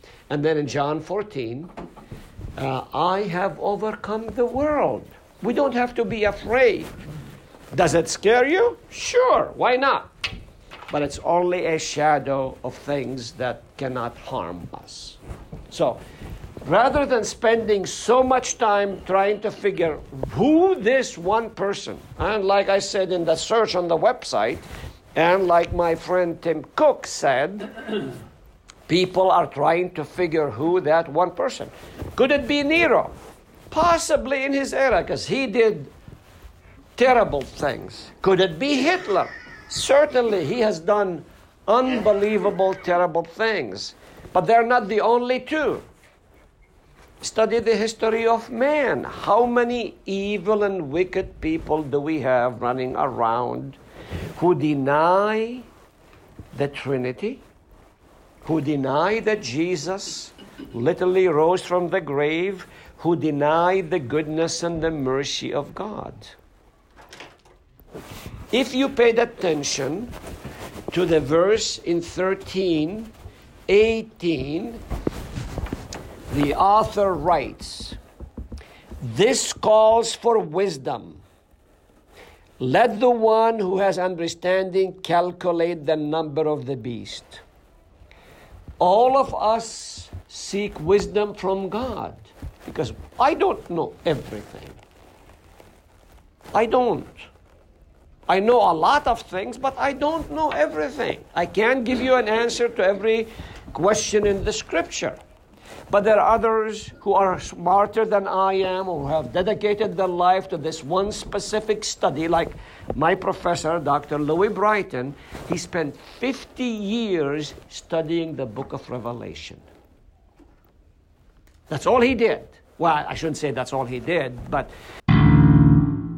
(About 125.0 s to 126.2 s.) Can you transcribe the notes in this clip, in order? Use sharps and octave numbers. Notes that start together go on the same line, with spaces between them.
A1 D2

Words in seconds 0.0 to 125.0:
And then in John 14, uh, I have overcome the world. We don't have to be afraid. Does it scare you? Sure, why not? But it's only a shadow of things that cannot harm us. So, rather than spending so much time trying to figure who this one person, and like I said in the search on the website, and like my friend Tim Cook said, people are trying to figure who that one person. Could it be Nero? Possibly in his era, because he did terrible things. Could it be Hitler? Certainly, he has done unbelievable, terrible things. But they're not the only two. Study the history of man. How many evil and wicked people do we have running around who deny the Trinity, who deny that Jesus literally rose from the grave, who deny the goodness and the mercy of God. If you paid attention to the verse in 13, 18, the author writes, This calls for wisdom let the one who has understanding calculate the number of the beast. All of us seek wisdom from God because I don't know everything. I don't. I know a lot of things, but I don't know everything. I can't give you an answer to every question in the scripture. But there are others who are smarter than I am, who have dedicated their life to this one specific study, like my professor, Dr. Louis Brighton. He spent 50 years studying the book of Revelation. That's all he did. Well, I shouldn't say that's all he did, but